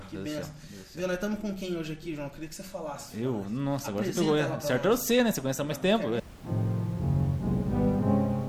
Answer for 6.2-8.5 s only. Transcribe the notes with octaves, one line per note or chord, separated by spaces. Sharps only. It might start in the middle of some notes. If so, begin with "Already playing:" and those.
A2 C3 D#3 F3
F#1 D#2 C#3
F#1 B1 C3 G#3
G#1 G3 B3
G2 C3 G#3 C4 C#4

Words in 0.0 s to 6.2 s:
Que Deus é benção. fiel. Deus é nós estamos com quem hoje aqui, João? Eu queria que você falasse. Eu? Nossa, agora você Apresenta pegou. ela é. Certo é você, né? Você conhece há mais tempo, ué.